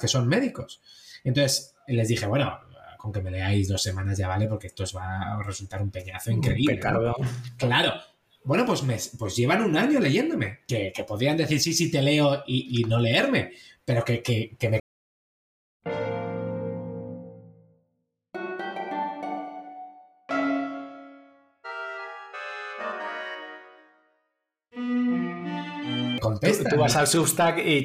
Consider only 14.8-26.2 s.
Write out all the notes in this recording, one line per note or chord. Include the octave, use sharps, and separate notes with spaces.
E2 A2 F3 D4 A#4 C5 F5
F#4
G4
G5
D4
F#5
C#4 E5 F5
G4 A#4 E5 F6
G#5
G#4 C5 D5 F#5 G#5 E6
G#3 A#3 F#4 D5 D#5
D#4 F#4 A#4 C#5 D#5 B5
B3
F3
D4
B2 G5